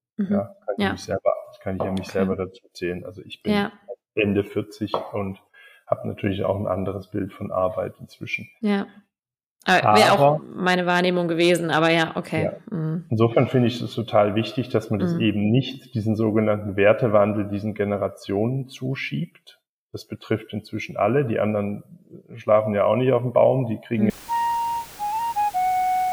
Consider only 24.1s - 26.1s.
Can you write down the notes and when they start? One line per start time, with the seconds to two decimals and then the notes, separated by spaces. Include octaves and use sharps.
24.29 A#5
25.00 G#5
25.12 A5
25.19 A#5
25.36 G#5
25.54 F#5